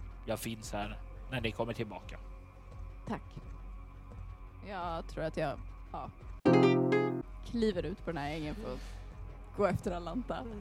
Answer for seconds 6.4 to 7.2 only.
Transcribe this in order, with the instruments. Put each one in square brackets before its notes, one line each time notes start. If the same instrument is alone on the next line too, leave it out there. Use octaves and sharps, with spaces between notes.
[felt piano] C3 F3 C4 D#4 [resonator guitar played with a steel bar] G4
[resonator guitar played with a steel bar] G#4
G4
G#4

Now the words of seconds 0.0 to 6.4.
Jag finns här när ni kommer tillbaka. Tack. Jag tror att jag ja,